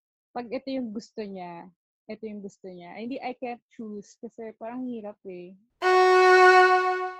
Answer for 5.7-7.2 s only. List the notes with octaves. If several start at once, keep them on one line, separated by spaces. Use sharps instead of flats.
F#4